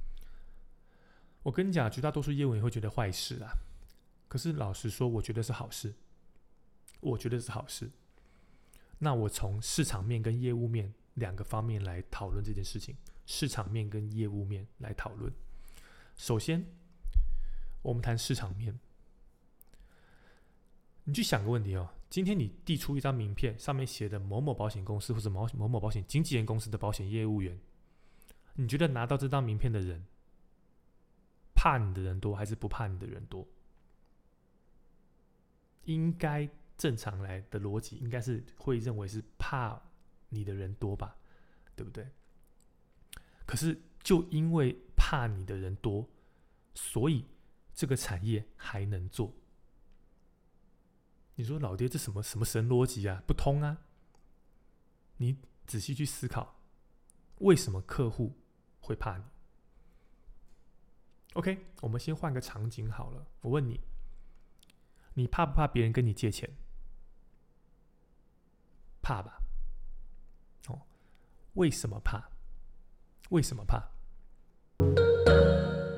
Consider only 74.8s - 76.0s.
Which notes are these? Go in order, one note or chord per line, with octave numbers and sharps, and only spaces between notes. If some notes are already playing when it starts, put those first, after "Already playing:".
Already playing: F#2 C#3 E3
A#4
D#2 D#3 F#3 A#4